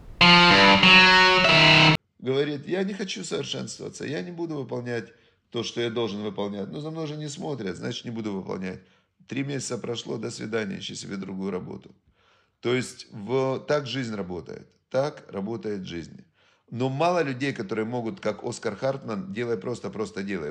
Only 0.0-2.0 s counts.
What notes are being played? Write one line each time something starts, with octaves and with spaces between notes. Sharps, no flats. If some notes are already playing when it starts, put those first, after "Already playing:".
F3
G2
F#3
D#3 E5